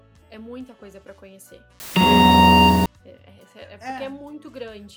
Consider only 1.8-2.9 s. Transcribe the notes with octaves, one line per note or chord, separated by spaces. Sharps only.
E2 G#2 F#3 A#5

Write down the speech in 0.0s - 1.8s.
é muita coisa pra conhecer.